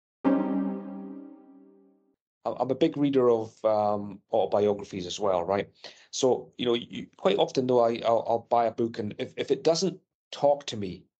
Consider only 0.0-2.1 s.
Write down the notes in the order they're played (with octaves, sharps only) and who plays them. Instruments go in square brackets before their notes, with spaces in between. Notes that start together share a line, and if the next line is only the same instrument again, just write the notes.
[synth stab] G3 C4 C#4 D#4 G4